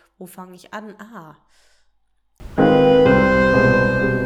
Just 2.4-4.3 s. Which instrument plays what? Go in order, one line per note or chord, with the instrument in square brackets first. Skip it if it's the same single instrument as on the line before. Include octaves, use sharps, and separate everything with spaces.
[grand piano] D#3 G#3 C4 F4 [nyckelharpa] B4
[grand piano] C2 C3 G3 [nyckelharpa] C5
[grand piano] C2 B2 G#3 B3
B2 G3 C4